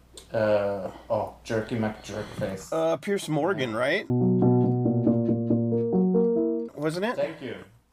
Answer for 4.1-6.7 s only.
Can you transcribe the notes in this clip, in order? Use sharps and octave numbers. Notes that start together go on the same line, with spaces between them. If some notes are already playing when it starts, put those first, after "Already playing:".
Already playing: B2
F#3
B2
B2
A#2
A#2
A#2
A#2
A#3
F#3
A#3
E4